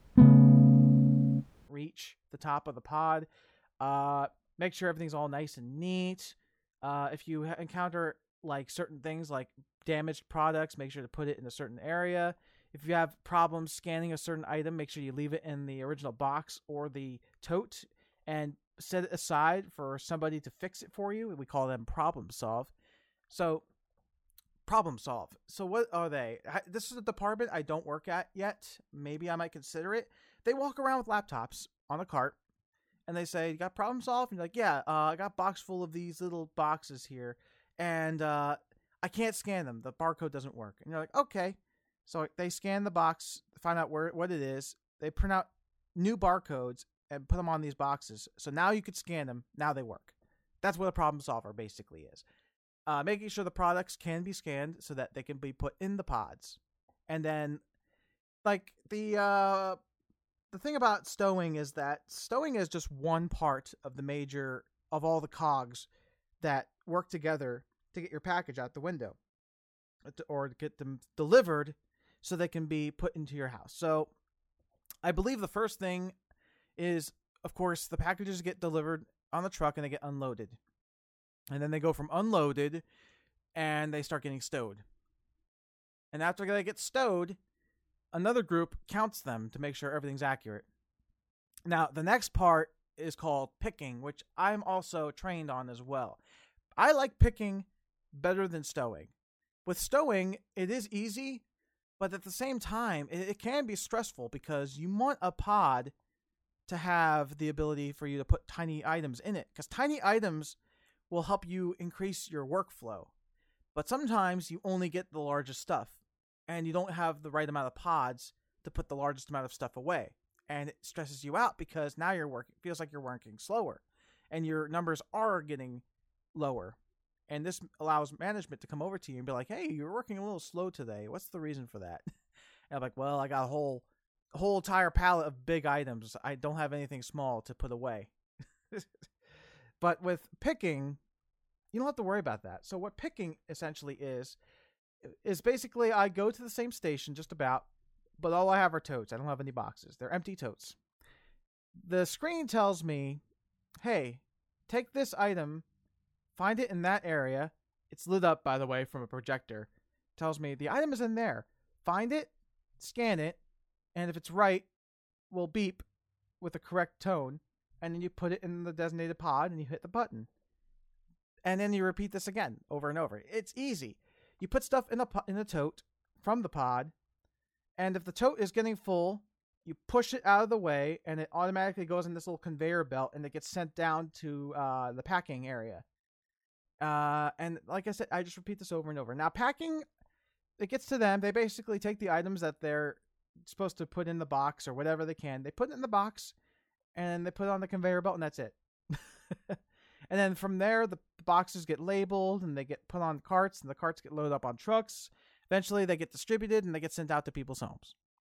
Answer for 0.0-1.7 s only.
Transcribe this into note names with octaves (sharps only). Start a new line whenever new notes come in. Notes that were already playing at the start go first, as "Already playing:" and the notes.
C#3 A3 B3